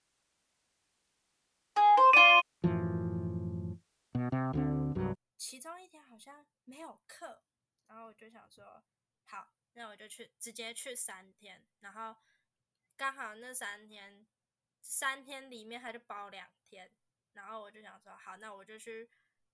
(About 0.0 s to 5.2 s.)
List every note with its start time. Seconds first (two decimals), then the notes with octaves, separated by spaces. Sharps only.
1.76 G#4
1.97 C5
2.13 F4 D5 D#7 G7
2.64 F#2 A2 E3 F3
4.15 B2
4.32 C3
4.53 D2 D3 C4
4.95 C2 G2 F#3